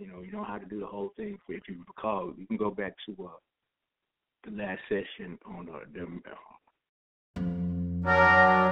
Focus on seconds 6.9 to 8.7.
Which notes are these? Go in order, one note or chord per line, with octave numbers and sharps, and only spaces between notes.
F2
F#3 D4 A#4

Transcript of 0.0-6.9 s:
You know, you know how to do the whole thing. If you recall, you can go back to uh, the last session on uh, them uh,